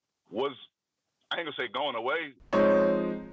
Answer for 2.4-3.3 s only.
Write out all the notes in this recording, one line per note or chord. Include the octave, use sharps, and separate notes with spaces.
F3 G#3 C4 D#4 C#5